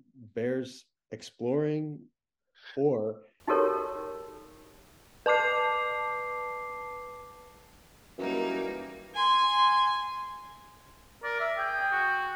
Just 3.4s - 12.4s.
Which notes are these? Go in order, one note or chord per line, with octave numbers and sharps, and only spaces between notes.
D#4 F#4 G4 A4 A#4 C#5
B4 A5 D6 C7
F#2 E3 G3 A#3 D#4
G#5 C6
A#4 D5
E5
G#4 G5
F#4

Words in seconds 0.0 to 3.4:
bears exploring or